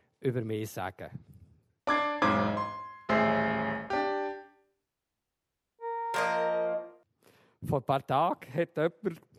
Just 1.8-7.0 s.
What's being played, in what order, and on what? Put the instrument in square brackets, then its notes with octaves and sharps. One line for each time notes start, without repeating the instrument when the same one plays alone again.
[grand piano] D4 D6 G#6 C7
E1 B1 G#2 C5 D6 G#6
C6
D#1 A1 G#4 C5 E5 C7
D4 G4
[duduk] A#4
[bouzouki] F3 A#3 D#5